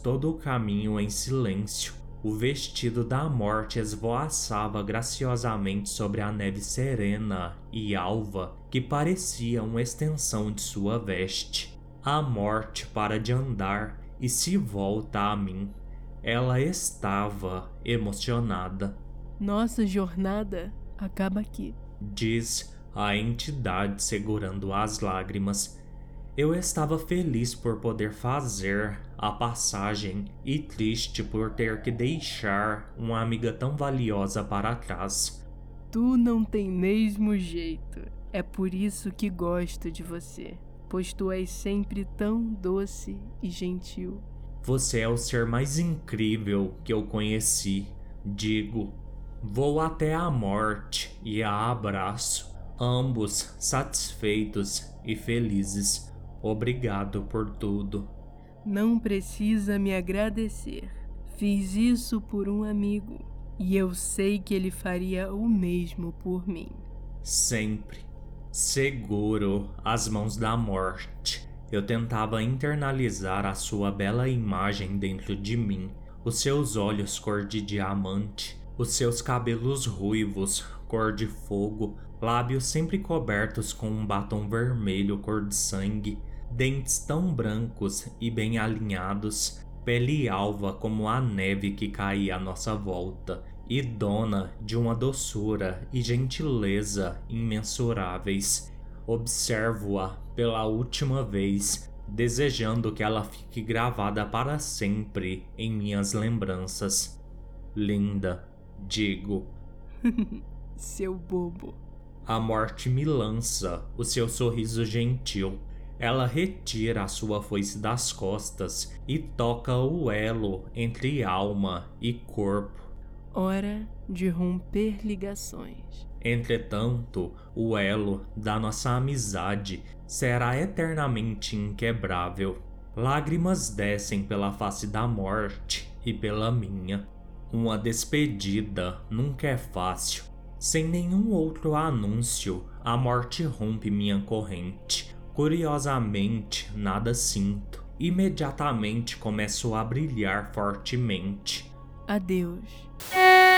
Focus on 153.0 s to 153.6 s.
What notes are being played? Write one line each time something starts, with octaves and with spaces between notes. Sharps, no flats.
F#4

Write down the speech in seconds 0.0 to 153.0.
todo o caminho em silêncio. O vestido da morte esvoaçava graciosamente sobre a neve serena e alva que parecia uma extensão de sua veste. A morte para de andar e se volta a mim. Ela estava emocionada. Nossa jornada acaba aqui, diz a entidade segurando as lágrimas. Eu estava feliz por poder fazer a passagem e triste por ter que deixar uma amiga tão valiosa para trás. Tu não tem mesmo jeito. É por isso que gosto de você, pois tu és sempre tão doce e gentil. Você é o ser mais incrível que eu conheci. Digo, vou até a morte e a abraço ambos satisfeitos e felizes. Obrigado por tudo. Não precisa me agradecer. Fiz isso por um amigo e eu sei que ele faria o mesmo por mim. Sempre. Seguro as mãos da morte. Eu tentava internalizar a sua bela imagem dentro de mim, os seus olhos cor de diamante, os seus cabelos ruivos, cor de fogo, lábios sempre cobertos com um batom vermelho cor de sangue, dentes tão brancos e bem alinhados, pele alva como a neve que caía à nossa volta, e dona de uma doçura e gentileza imensuráveis. Observo-a pela última vez, desejando que ela fique gravada para sempre em minhas lembranças. Linda, digo. Seu bobo. A morte me lança o seu sorriso gentil. Ela retira a sua foice das costas e toca o elo entre alma e corpo. Hora de romper ligações. Entretanto, o elo da nossa amizade será eternamente inquebrável. Lágrimas descem pela face da morte e pela minha. Uma despedida nunca é fácil. Sem nenhum outro anúncio, a morte rompe minha corrente. Curiosamente, nada sinto. Imediatamente começo a brilhar fortemente. Adeus,